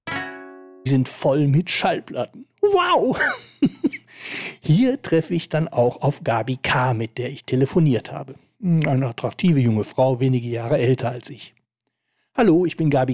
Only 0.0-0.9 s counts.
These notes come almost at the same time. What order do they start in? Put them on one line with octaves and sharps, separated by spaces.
E4 C#4 F#4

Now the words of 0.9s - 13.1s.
sind voll mit Schallplatten. Wow! Hier treffe ich dann auch auf Gabi K., mit der ich telefoniert habe. Eine attraktive junge Frau, wenige Jahre älter als ich. Hallo, ich bin Gabi